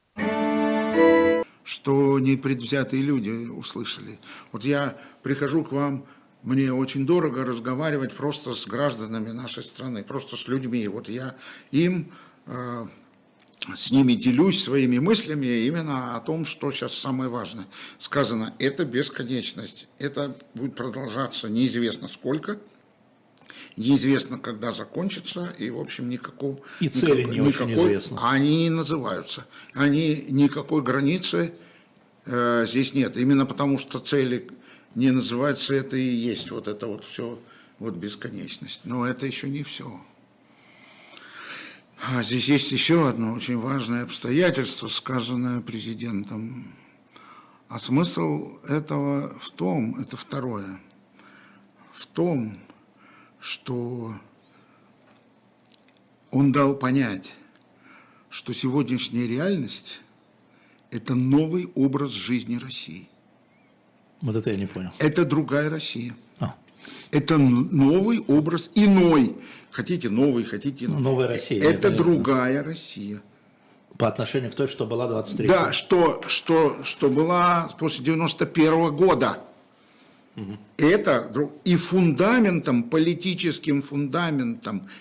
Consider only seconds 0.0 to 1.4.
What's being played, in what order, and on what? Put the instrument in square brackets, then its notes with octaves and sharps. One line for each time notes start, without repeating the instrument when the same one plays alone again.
[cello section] A3 D4
[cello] E4 B4